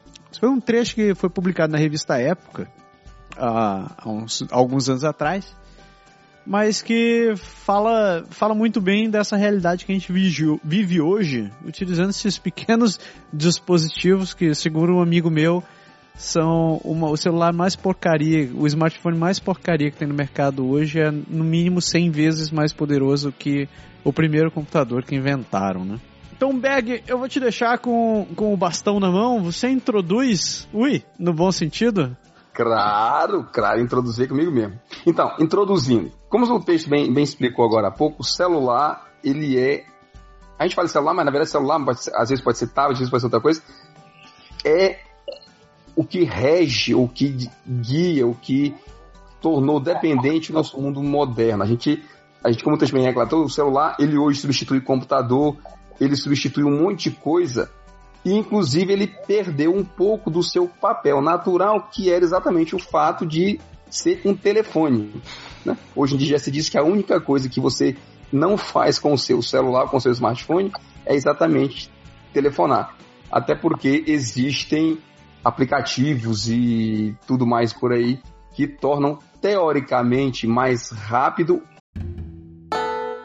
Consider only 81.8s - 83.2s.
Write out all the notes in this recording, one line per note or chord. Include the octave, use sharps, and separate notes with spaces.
F2 F3
E2
B3 A4